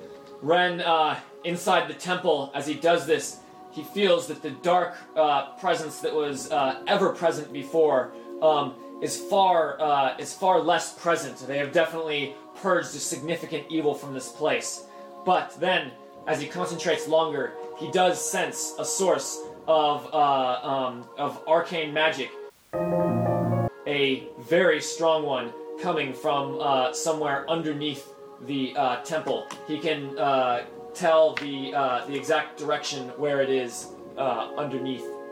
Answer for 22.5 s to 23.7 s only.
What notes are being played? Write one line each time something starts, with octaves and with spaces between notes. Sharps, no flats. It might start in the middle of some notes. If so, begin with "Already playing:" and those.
F3 D#5
F3
D#5
A#2
F3 D5
A#2
C#5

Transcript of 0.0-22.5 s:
Ren, uh, inside the temple, as he does this, he feels that the dark uh, presence that was uh, ever present before um, is far uh, is far less present. They have definitely purged a significant evil from this place. But then, as he concentrates longer, he does sense a source of uh, um, of arcane magic,